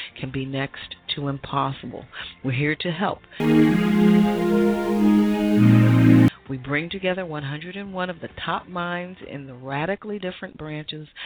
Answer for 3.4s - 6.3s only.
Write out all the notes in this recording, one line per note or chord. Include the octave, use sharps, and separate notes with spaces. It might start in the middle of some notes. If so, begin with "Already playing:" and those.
Already playing: D#3 A#3 D#4 G#4
F3 G#3 F4 G#4
G#3 F4 A#4
G#3 D#4 G#4
A#2 F3 G#3 C4 D#4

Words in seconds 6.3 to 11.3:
We bring together 101 of the top minds in the radically different branches